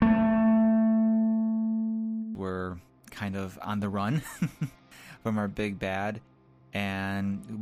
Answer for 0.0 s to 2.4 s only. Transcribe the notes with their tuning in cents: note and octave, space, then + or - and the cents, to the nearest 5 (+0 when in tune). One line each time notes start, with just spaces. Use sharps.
A3 +15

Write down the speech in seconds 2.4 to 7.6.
were kind of on the run from our big bad, and